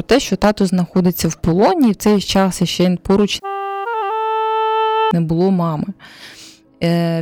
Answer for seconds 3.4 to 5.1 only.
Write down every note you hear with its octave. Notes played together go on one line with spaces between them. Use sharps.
G4
A#4
A4
G4
A4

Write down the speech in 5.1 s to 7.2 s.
не було мами. Е,